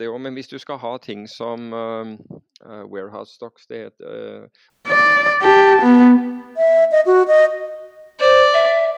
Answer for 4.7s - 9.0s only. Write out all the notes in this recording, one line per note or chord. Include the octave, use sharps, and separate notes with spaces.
D5
G4 A5
B3
E5
D#5
F#4
D#5
C5 D5
E5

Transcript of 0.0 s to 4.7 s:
det òg, men hvis du skal ha ting som uh, warehouse stocks, det heter uh,